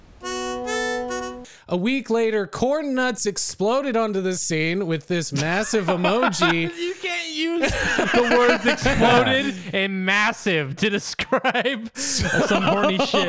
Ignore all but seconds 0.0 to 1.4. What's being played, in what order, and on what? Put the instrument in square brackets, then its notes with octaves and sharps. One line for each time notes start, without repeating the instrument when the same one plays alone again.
[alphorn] B3 [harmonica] F#4
[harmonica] A4
F#4
F#4